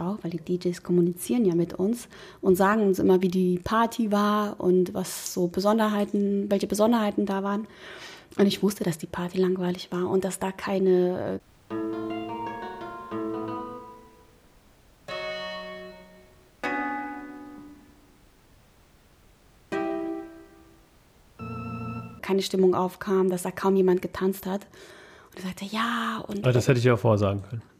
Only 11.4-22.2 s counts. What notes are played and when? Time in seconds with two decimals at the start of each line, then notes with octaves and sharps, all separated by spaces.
11.70 A2
11.93 F4
12.10 F5
12.29 A#3
12.46 C#5
12.62 F#4
12.81 F4
13.11 A2
13.34 B3
13.48 B3
15.08 F#3 F#4 D#5
16.64 B3 C#4 D4 F#4 G#5
19.72 E4 G4 D#5
21.39 F2 A#2 A3 E6